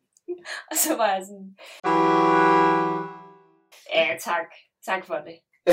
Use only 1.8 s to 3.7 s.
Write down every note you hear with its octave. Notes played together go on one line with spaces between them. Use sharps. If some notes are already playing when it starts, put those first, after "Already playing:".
E3 F#3 G4